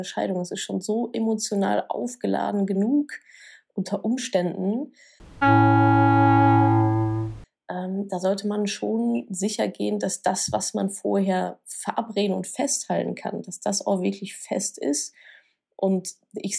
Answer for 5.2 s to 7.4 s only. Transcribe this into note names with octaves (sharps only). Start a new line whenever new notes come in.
A2 C#4